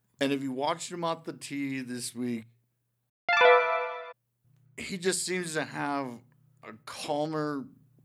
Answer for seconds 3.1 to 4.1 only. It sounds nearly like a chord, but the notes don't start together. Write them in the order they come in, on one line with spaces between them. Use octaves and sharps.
F5 A5 D6 B4 E5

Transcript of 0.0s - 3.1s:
And if you watched him off the tee this week,